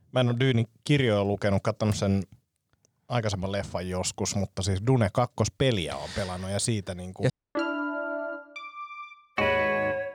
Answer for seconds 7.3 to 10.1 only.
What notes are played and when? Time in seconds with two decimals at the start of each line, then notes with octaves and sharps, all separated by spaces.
7.55 D4 E4 F6
8.56 D6
9.38 D#2 G#2 G#3 F#4 B4 C#5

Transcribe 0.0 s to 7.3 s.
Mä en ole Dyynin kirjoja lukenut, katsonut sen aikaisemman leffan joskus, mutta siis Dune 2 peliä on pelannut ja siitä niin kuin Ja